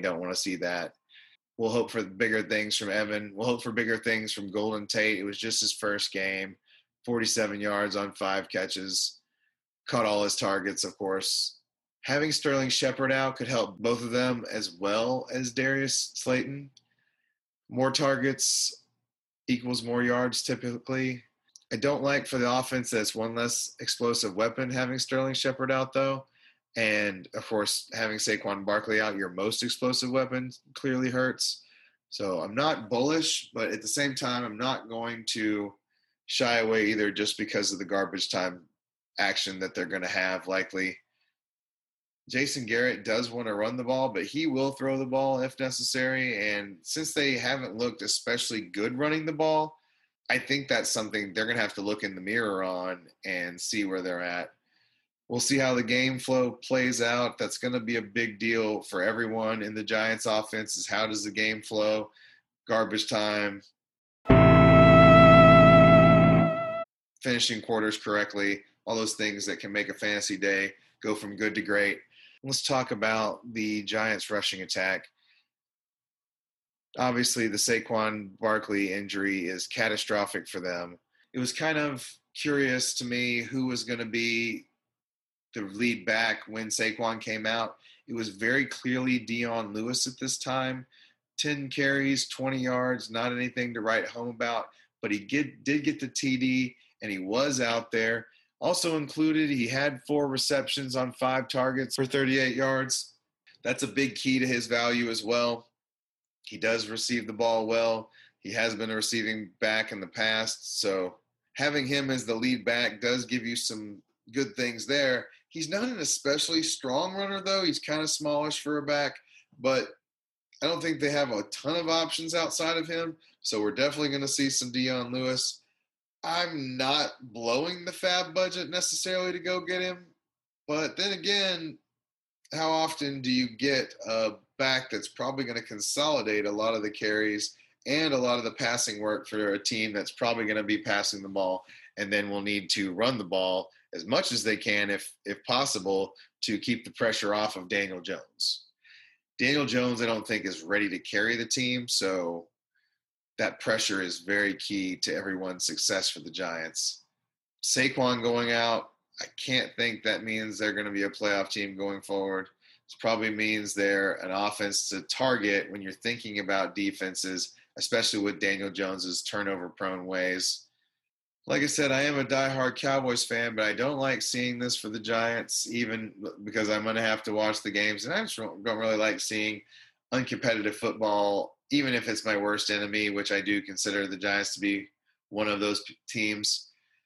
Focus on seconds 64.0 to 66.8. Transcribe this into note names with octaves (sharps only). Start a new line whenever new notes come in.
A1 C3 E5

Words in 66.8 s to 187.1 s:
finishing quarters correctly, all those things that can make a fantasy day go from good to great let's talk about the Giants' rushing attack. Obviously, the Saquon Barkley injury is catastrophic for them. It was kind of curious to me who was going to be the lead back when Saquon came out. It was very clearly Dion Lewis at this time. 10 carries, 20 yards, not anything to write home about, but he get, did get the TD and he was out there. Also included, he had four receptions on five targets for 38 yards. That's a big key to his value as well. He does receive the ball well. He has been receiving back in the past, so having him as the lead back does give you some good things there. He's not an especially strong runner, though. He's kind of smallish for a back, but I don't think they have a ton of options outside of him. So we're definitely going to see some Dion Lewis. I'm not blowing the FAAB budget necessarily to go get him, but then again, how often do you get a back that's probably going to consolidate a lot of the carries and a lot of the passing work for a team that's probably going to be passing the ball and then will need to run the ball as much as they can if if possible to keep the pressure off of Daniel Jones. Daniel Jones I don't think is ready to carry the team, so that pressure is very key to everyone's success for the Giants. Saquon going out, I can't think that means they're going to be a playoff team going forward. Probably means they're an offense to target when you're thinking about defenses, especially with Daniel Jones's turnover prone ways. Like I said, I am a diehard Cowboys fan, but I don't like seeing this for the Giants, even because I'm going to have to watch the games. And I just don't really like seeing uncompetitive football even if it's my worst enemy, which I do consider the Giants to be one of those teams,